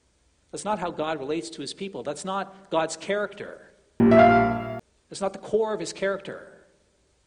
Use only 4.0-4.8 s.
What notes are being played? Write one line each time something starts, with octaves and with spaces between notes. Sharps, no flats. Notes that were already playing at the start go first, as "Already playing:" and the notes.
Already playing: A#1 A#2 G3
E5
F5